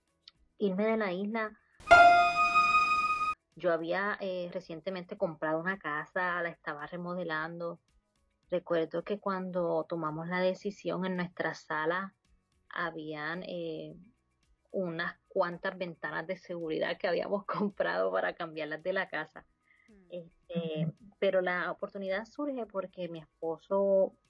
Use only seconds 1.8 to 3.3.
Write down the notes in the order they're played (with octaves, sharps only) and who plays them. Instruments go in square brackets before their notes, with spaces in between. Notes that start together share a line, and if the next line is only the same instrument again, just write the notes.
[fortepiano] F5 [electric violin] D#6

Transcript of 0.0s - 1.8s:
irme de la isla,